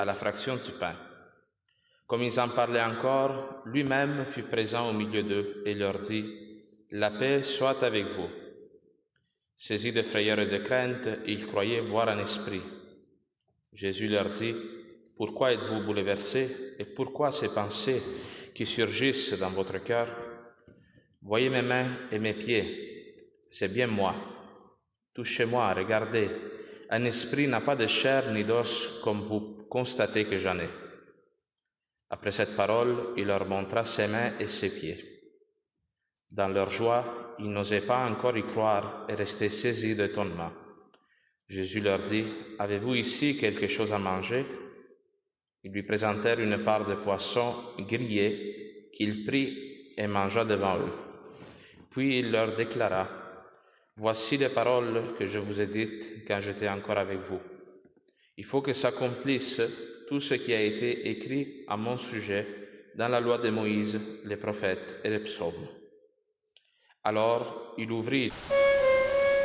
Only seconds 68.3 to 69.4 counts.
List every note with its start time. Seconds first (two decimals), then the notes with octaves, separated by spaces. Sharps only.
68.51 C#5
68.80 C5
69.09 C#5